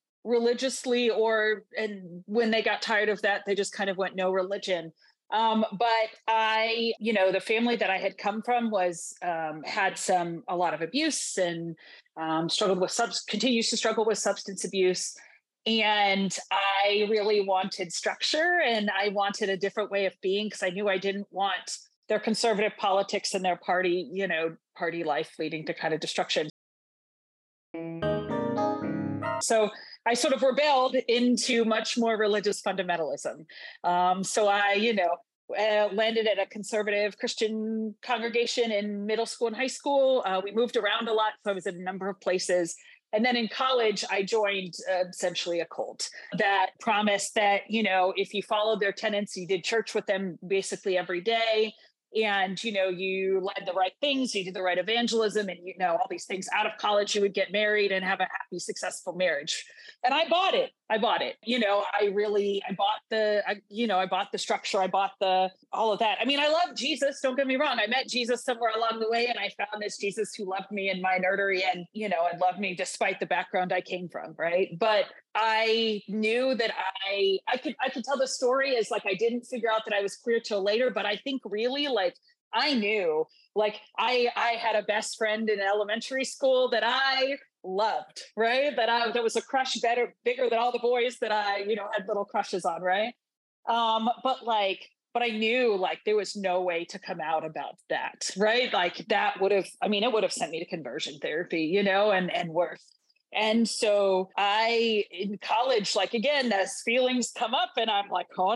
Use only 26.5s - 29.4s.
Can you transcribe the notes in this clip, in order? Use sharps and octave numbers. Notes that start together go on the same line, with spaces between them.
E3
D#2 G#3 D#5 G6
A2 C#3 B3 A#4 D5 A6
C#4 D#4 G#4
G#2 C#3 E3
D#5 E5 A#5 C6 F6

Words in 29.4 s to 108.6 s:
So I sort of rebelled into much more religious fundamentalism. Um, so I, you know, uh, landed at a conservative Christian congregation in middle school and high school. Uh, we moved around a lot, so I was in a number of places. And then in college, I joined uh, essentially a cult that promised that, you know, if you followed their tenets, you did church with them basically every day, and you know you led the right things you did the right evangelism and you know all these things out of college you would get married and have a happy successful marriage. And i bought it. I bought it. You know i really i bought the I, you know i bought the structure. I bought the all of that. I mean i love jesus. Don't get me wrong. I met jesus somewhere along the way and i found this jesus who loved me in my nerdery and you know and loved me despite the background i came from right? But I knew that I I could I could tell the story as like I didn't figure out that I was queer till later, but I think really like I knew like I I had a best friend in elementary school that I loved, right? That I that was a crush better bigger than all the boys that I, you know, had little crushes on, right? Um, but like but I knew like there was no way to come out about that, right? Like that would have, I mean, it would have sent me to conversion therapy, you know, and and worse. And so I in college, like again, those feelings come up and I'm like, oh